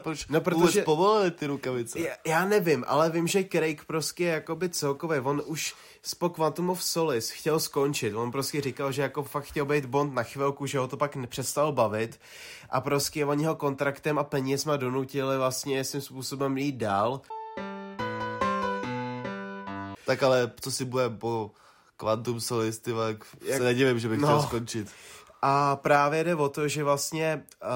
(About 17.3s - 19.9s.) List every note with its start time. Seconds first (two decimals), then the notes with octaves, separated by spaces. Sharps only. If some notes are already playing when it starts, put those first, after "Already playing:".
Already playing: A4 A5
17.57 G3
17.99 A2 B4 B5
18.20 B4 B5
18.41 G3 C5 C6
18.62 B4 B5
18.83 B2
19.24 G3
19.67 G2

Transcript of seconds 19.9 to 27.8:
Tak ale co si bude po Quantum Solace, ty jak Jak- se nedivím, že bych No. chtěl skončit. A právě jde o to, že vlastně